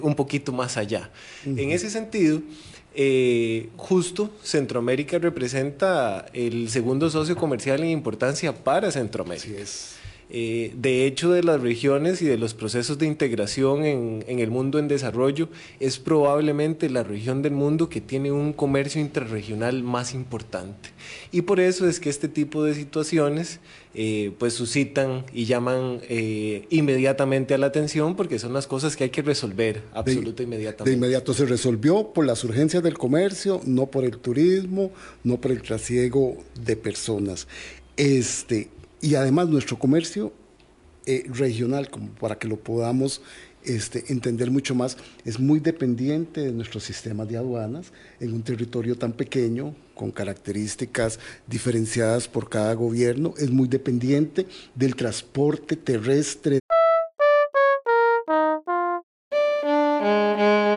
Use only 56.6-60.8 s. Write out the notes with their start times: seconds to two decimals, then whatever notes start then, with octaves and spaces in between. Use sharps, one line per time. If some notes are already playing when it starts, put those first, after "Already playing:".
56.71 E5
57.20 D5
57.55 C#5
57.86 A#4
58.28 D#4
58.68 F4
59.33 D5
59.65 D4
60.03 G#3
60.37 G#3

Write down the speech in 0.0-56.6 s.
un poquito más allá. En ese sentido, justo Centroamérica representa el segundo socio comercial en importancia para Centroamérica. Así es. Eh, de hecho, de las regiones y de los procesos de integración en, el mundo en desarrollo, es probablemente la región del mundo que tiene un comercio intrarregional más importante. Y por eso es que este tipo de situaciones eh, pues suscitan y llaman eh, inmediatamente a la atención porque son las cosas que hay que resolver absolutamente inmediatamente. De inmediato se resolvió por las urgencias del comercio, no por el turismo, no por el trasiego de personas. Este, y además nuestro comercio eh, regional, como para que lo podamos este, entender mucho más, es muy dependiente de nuestros sistemas de aduanas en un territorio tan pequeño, con características diferenciadas por cada gobierno, es muy dependiente del transporte terrestre